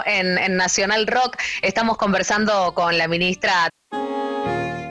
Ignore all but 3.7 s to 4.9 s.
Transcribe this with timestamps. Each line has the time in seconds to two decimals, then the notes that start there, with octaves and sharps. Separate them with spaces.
3.93 A#3 C4 C#4 G#4
4.45 D#1 F4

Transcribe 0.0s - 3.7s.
en, Nacional Rock. Estamos conversando con la ministra